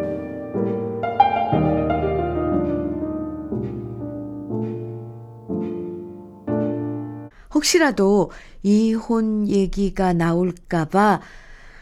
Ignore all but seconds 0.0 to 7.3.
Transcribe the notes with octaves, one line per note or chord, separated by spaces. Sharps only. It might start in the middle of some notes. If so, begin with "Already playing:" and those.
Already playing: F2 D#3 G3 A#3 G4 D5
A2 G3 A#3
F5
G5
F5
D#2 D#3 G3 A#3 D#5
D5
D#5
F5
G4
F4
D#4
G2 D3 F3 D4
D4
D#4
D#4
C2 A#2 G3
D4
A#2 A3
G2 F3 A3
A#2 A3 D4